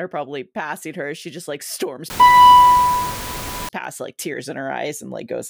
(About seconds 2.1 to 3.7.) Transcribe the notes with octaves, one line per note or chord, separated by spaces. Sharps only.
B5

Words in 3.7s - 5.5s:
past, like tears in her eyes, and like goes